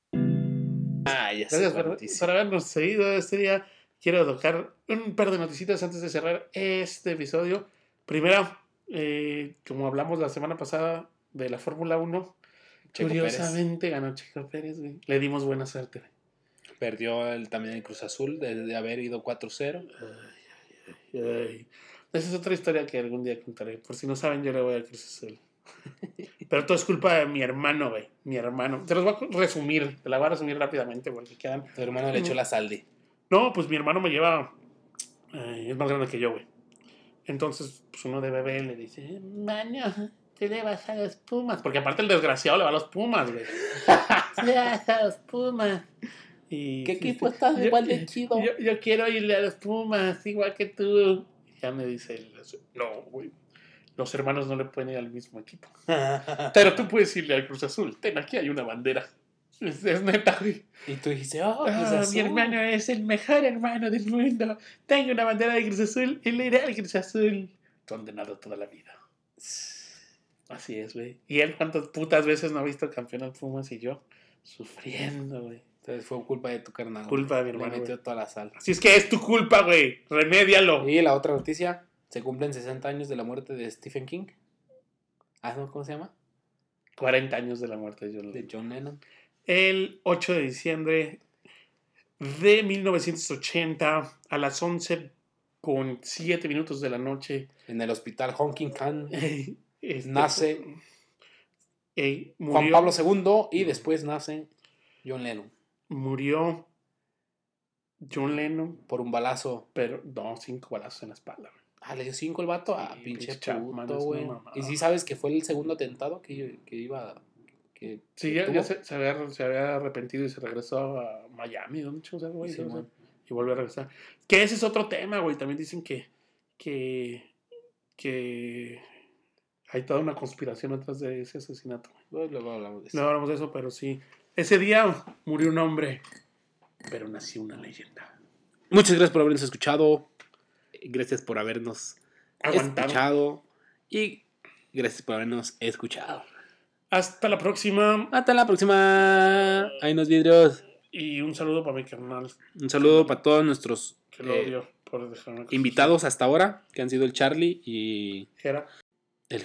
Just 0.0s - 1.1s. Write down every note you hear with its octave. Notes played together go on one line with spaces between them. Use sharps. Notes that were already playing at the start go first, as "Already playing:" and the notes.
C#3 E3 G3 B3 E4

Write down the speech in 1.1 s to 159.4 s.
escuchas. Ah, ya Gracias por, por habernos seguido este día. Quiero tocar un par de noticitas antes de cerrar este episodio. Primero, eh, como hablamos la semana pasada de la Fórmula 1, Checo curiosamente ganó Checo Pérez. güey. Le dimos buena suerte. güey. Perdió el, también el Cruz Azul de, de haber ido 4-0. Ay, Esa es otra historia que algún día contaré. Por si no saben, yo le voy a Cruz Azul. Pero todo es culpa de mi hermano, güey. Mi hermano. Te los voy a resumir. Te la voy a resumir rápidamente porque quedan. Tu hermano le echó la saldi. No, pues mi hermano me lleva. eh, es más grande que yo, güey. Entonces, pues uno de bebé le dice: Hermano, te le vas a los Pumas. Porque aparte el desgraciado le va a los Pumas, güey. Le vas a los Pumas. Y, ¿Qué equipo sí. estás Yo- igual de chido? Yo, yo quiero irle a los Pumas, igual que tú. Y ya me dice él, no, güey. Los hermanos no le pueden ir al mismo equipo. Pero tú puedes irle al Cruz Azul. Ten, aquí hay una bandera. Es, es neta, güey. y tú dijiste, oh, Cruz Ah, Azul. mi hermano es el mejor hermano del mundo. Tengo una bandera de Cruz Azul y le iré al Cruz Azul. Condenado toda la vida. Así es, güey. ¿Y él cuántas putas veces no ha visto campeón al Pumas y yo? Sufriendo, güey. Entonces fue culpa de tu carnal. Culpa de mi Le hermano, metió güey. toda la sal. Así es que es tu culpa, güey. Remédialo. Y la otra noticia, se cumplen 60 años de la muerte de Stephen King. Ah, ¿no? ¿Cómo se llama? 40 años de la muerte de John De Lennon. John Lennon. El 8 de diciembre de 1980 a las 11 con 7 minutos de la noche En el hospital Honking Khan. este, Nace eh, Juan Pablo II y después nace John Lennon. murió John Lennon, Por un balazo. pero no, cinco balazos en la espalda. Ah, le dio 5 el vato. Ah, Sí, pinche pinche puto, güey. Y sí sabes que fue el segundo atentado que, que iba. Que Sí, ya, se, se había, se había arrepentido y se regresó a Miami, ¿dónde chingados, güey? Sí, No y vuelve a regresar. Que ese es otro tema, güey. También dicen que, que, que hay toda una conspiración atrás de ese asesinato. güey. Luego- Luego hablamos de eso. No hablamos de eso, pero sí. Ese día murió un hombre, pero nació una leyenda. Muchas gracias por habernos escuchado. Gracias por habernos Aguantado. escuchado. Y gracias por habernos escuchado. Hasta la próxima. Hasta la próxima. Ahí nos vidrios. Y un saludo para mi carnal, Un saludo para todos nuestros que lo eh, por invitados hasta ahora, que han sido el Charlie y Jera el